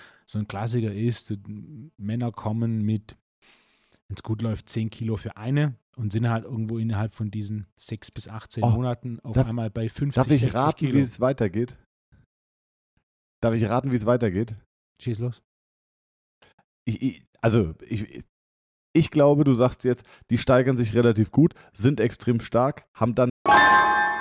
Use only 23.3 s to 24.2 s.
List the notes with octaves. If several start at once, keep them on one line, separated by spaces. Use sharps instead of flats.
G#5 C6 C#6 G6 A6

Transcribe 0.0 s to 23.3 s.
so ein Klassiker ist, Männer kommen mit, wenn es gut läuft, 10 Kilo für eine und sind halt irgendwo innerhalb von diesen 6 bis 18 oh, Monaten auf darf, einmal bei 50, darf ich 60 raten, Kilo. wie es weitergeht? Darf ich raten, wie es weitergeht? Schieß los. Ich, ich, also, ich, ich glaube, du sagst jetzt, die steigern sich relativ gut, sind extrem stark, haben dann